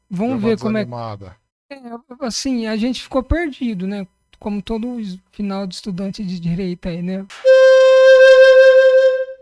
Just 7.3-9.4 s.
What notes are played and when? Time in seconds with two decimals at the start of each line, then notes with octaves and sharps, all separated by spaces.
7.45 C5